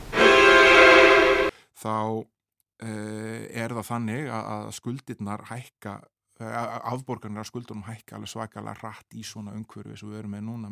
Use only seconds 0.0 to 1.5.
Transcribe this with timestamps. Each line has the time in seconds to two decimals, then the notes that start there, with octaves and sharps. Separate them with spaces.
0.16 E4 F4 G4 G#4 C5 C#5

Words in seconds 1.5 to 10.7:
þá eh, er það þannig að skuldirnar hækka afborgarnir af skuldunum hækka alveg svakalega rætt í svona umhverfi sem við erum með núna